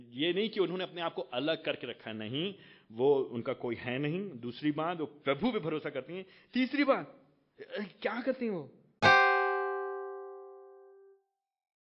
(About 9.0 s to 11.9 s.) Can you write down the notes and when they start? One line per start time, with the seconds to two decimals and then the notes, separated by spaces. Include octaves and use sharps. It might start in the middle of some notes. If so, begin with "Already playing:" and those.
9.02 G4 C5 F#5 G#5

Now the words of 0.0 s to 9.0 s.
ये नहीं कि उन्होंने अपने आप को अलग करके रखा नहीं, वो उनका कोई है नहीं। दूसरी बात, वो प्रभु पे भरोसा करती हैं। तीसरी बात क्या करती हैं वो?